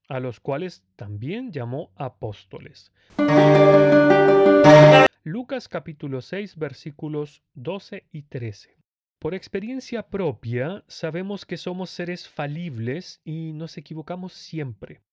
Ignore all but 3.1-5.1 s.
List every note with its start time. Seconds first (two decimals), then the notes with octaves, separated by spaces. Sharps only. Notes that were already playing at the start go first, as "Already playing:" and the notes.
3.19 D4
3.28 D3
3.37 G4
3.55 D5
3.74 D4
3.92 D4
4.10 G4
4.28 D5
4.46 D4
4.64 D3 D4
4.83 G4
4.91 C4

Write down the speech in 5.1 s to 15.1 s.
Lucas capítulo 6 versículos 12 y 13. Por experiencia propia, sabemos que somos seres falibles y nos equivocamos siempre.